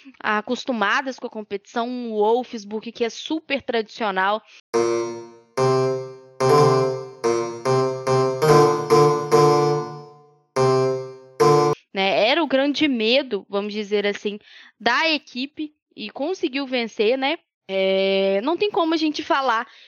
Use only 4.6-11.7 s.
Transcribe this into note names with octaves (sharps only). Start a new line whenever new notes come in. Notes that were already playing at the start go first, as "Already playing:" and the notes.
A#2
C3
C3
D3
C3
A#2
C3
C3
D#3
A#2 D3
A#2 D3
A#2 D3
C3
A#2 D3